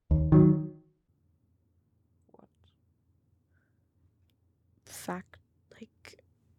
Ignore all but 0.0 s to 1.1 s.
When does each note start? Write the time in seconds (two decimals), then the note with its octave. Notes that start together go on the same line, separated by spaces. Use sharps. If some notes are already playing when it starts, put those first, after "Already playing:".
0.11 D#2
0.32 D#3 F#3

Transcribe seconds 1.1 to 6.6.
fact like